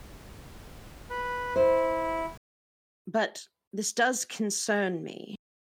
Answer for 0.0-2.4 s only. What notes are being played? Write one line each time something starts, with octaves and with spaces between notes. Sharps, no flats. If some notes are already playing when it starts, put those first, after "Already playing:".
B4
E4 C5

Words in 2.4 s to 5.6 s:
But this does concern me